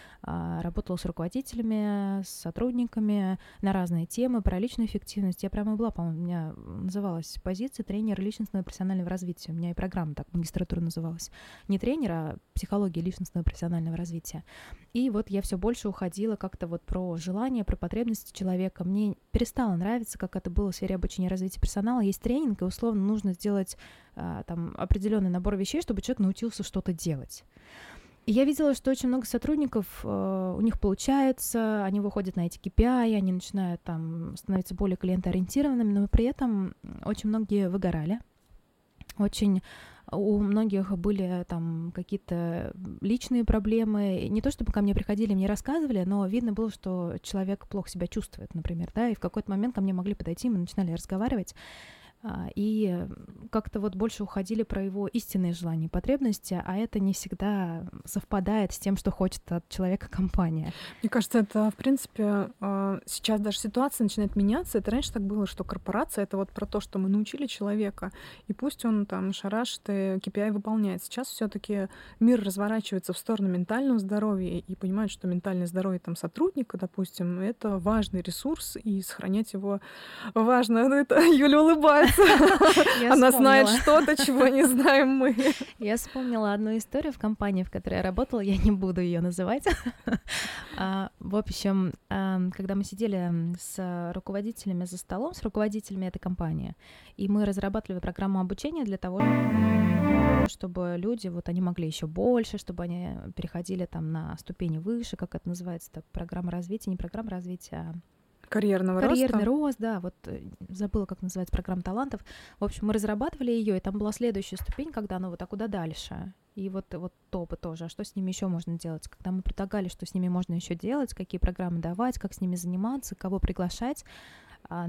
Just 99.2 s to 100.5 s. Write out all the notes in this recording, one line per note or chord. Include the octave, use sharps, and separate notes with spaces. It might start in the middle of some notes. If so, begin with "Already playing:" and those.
Already playing: B2 A3 D4
G2 F3 A3
D2 C3 G3 D4